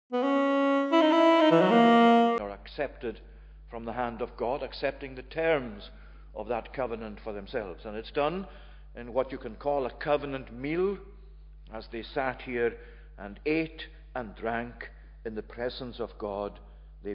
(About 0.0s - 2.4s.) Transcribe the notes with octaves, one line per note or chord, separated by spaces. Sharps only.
B3
C#4
E4
D#4
E4
D#4
E3
F#3
A#3